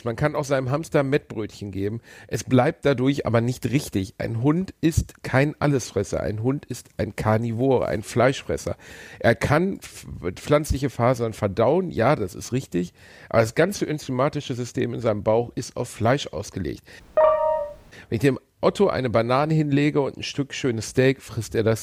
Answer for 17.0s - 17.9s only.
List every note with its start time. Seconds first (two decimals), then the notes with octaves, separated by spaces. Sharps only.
17.17 D#5
17.21 A#5
17.24 D5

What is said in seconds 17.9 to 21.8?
Wenn ich dem Otto eine Banane hinlege und ein Stück schönes Steak, frisst er das